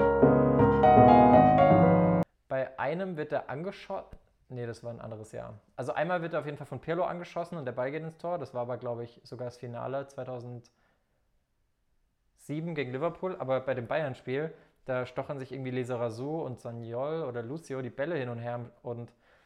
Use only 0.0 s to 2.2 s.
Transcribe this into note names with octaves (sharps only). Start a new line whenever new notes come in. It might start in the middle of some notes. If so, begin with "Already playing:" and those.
Already playing: C#2 A#4 C#5
C#3 G#3 B3
C#2 A#4
D#5 F#5
B2 G#3 B3
F5 G#5
G#1 D#5 F#5
C#5 F5
G#2 F3
B4